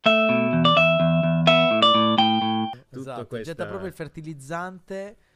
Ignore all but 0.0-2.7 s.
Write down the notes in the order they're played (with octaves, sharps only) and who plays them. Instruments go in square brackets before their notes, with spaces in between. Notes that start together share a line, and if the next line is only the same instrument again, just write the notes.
[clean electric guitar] A3 E5
B2
E2
D5
E2 E5
E2
E2
B3 E5
A2
D5
A2
A2 G5
A2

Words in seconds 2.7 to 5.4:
tutta, esatto. Questa... getta proprio il fertilizzante